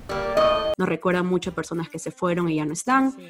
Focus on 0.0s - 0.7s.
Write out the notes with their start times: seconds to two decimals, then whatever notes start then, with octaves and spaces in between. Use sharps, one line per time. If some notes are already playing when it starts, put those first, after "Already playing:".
0.09 G3 A#3
0.37 A2 D#5